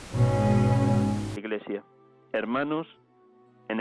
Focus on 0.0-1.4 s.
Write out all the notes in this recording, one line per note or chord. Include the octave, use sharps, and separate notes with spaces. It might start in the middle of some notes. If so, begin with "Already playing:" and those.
G#1 B2 D#3 G#3 C#4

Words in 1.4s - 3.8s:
Iglesia? Hermanos, en